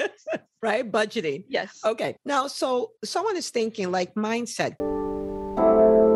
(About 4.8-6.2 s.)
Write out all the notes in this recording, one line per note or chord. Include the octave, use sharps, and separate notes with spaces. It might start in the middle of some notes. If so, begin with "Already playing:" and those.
Already playing: G3 D4 A4 D5
C3 F#3 A3 E4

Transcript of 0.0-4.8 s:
right? Budgeting. Yes. Okay. Now, so someone is thinking like mindset.